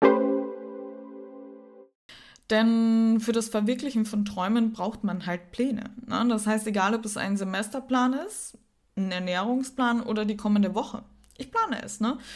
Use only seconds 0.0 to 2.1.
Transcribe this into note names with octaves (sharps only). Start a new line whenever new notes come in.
A3 C#4 G4 B4 C5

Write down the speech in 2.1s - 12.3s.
Denn für das Verwirklichen von Träumen braucht man halt Pläne. Ne? Das heißt, egal ob es ein Semesterplan ist, ein Ernährungsplan oder die kommende Woche ich plane es, ne?